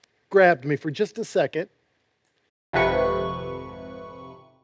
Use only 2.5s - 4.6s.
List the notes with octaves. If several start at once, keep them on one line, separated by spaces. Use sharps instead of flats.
G#1 F2 C3 B4 C#6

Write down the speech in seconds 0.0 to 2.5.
grabbed me for just a second.